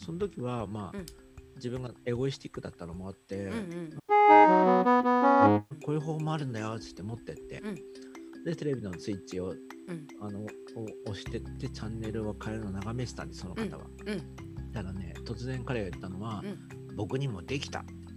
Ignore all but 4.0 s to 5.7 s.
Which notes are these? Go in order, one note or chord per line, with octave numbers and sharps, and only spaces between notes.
G#4
D#4
F#3
B3
B3
B3
C#4
G#2